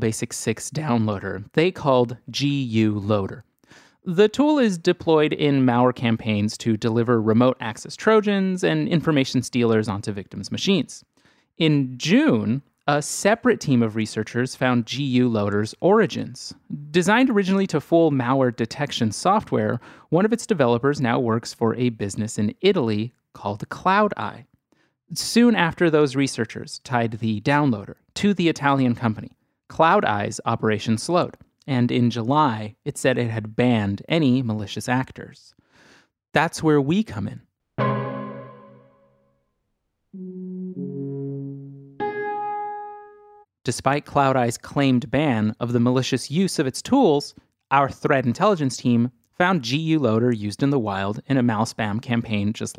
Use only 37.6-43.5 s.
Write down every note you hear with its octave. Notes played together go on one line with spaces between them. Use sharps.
C3 G#3 B4 C#5 C6
F#3
C#3
G#4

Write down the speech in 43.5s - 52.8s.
Despite Cloud Eye's claimed ban of the malicious use of its tools, our threat intelligence team found GuLoader used in the wild in a malspam campaign just